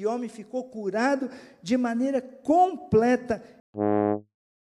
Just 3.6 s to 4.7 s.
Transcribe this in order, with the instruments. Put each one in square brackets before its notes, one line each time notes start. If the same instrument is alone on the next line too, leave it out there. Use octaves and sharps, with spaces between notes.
[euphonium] G#2